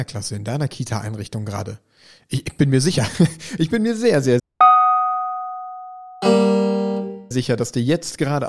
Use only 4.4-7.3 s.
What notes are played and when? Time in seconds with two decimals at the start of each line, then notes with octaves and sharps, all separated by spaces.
4.61 F#5 D#6
6.22 G3 A#3